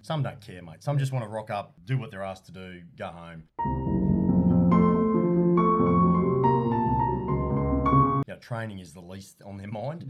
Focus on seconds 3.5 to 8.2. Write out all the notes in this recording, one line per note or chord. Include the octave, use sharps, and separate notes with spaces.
A#5
C2
F#1
F#1
F2
F2
A3 C6
A3
F3
F3
A3 C#6
F2
C#6
F#3
C6
C3
A#3 A#5
A#2
A5
C2
A#5
F#3
C#2 C6
C#2
C6
C#3
C#6
C#3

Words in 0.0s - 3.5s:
Some don't care, mate. Some just want to rock up, do what they're asked to do, go home.